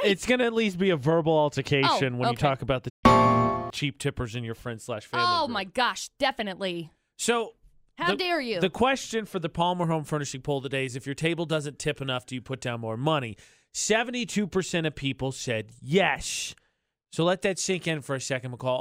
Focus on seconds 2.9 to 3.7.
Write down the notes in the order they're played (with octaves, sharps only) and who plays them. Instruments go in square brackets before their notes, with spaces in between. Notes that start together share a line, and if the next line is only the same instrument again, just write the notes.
[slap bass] E1 A#2 A#3 [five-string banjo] F3 [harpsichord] G3 E4 [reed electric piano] C#6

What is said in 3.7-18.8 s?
cheap tippers in your friend slash family. oh group. my gosh, definitely. So, How the- dare you? The question for the Palmer Home Furnishing poll today is if your table doesn't tip enough, do you put down more money? 72% of people said yes. So let that sink in for a second, McCall.